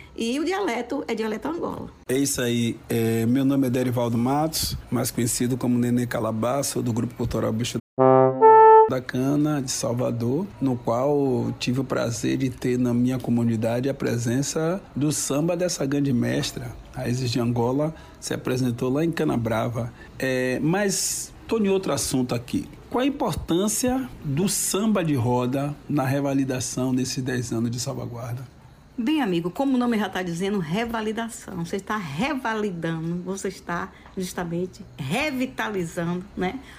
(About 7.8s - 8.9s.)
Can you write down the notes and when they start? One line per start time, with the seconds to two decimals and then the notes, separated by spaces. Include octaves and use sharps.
7.99 C3
8.42 A4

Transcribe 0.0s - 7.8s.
E o dialeto é dialeto Angola. É isso aí. É, meu nome é Derivaldo Matos, mais conhecido como Nenê Calabaço, do Grupo Cultural Bicho